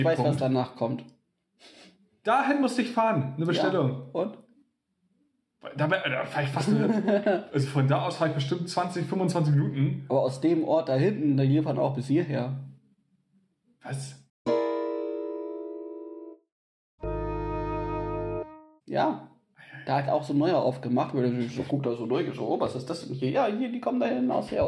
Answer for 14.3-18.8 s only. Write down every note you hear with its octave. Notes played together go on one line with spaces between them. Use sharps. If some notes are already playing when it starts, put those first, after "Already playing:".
E4 F4 G#4 A#4 D5 E5
G#1 D#4 F4 A4 D#5